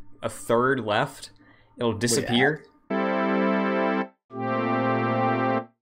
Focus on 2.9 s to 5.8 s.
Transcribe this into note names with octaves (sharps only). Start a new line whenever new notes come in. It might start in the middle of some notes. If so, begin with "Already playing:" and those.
Already playing: G3 C4 E4 A4
A#2 A3 C4 G4